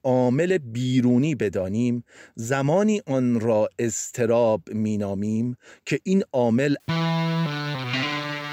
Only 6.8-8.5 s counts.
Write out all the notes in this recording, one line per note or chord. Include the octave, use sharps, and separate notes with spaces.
E3
D3
C3
B2
C3
D3